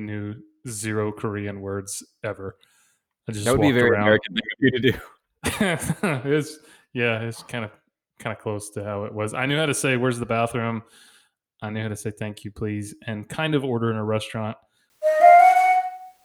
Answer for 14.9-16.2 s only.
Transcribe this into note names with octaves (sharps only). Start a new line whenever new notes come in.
D#5
F5
F#5
F#5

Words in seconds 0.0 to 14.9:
knew zero Korean words ever? I just That would be very around. American thing to do. it's yeah, it's kind of kind of close to how it was. I knew how to say "Where's the bathroom?" I knew how to say "Thank you, please," and kind of order in a restaurant.